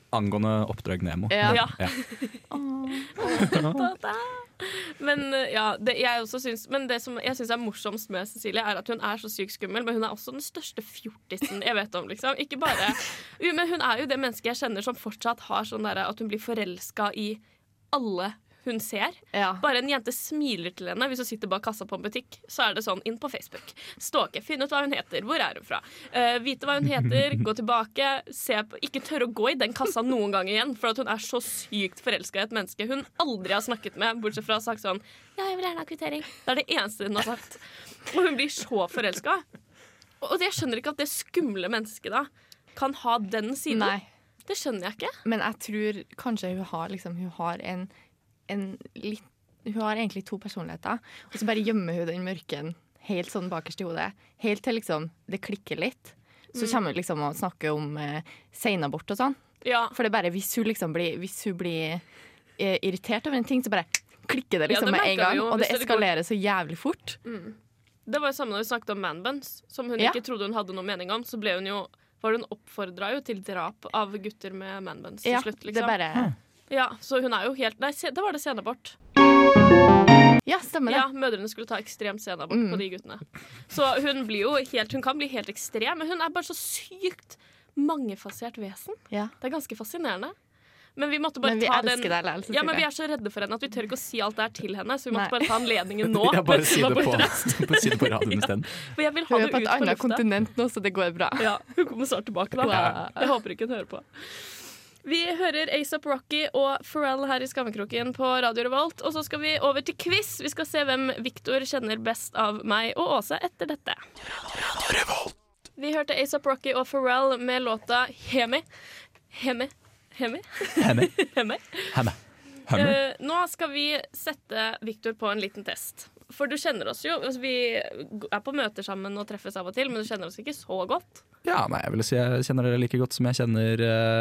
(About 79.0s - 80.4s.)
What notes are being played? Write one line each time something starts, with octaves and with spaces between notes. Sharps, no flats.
B3 C#4 G4 C#5 A#5
F2 B2 G#3 G#4
F3 A5
G3
C#3 A#3 C4 D#4 A#5 D7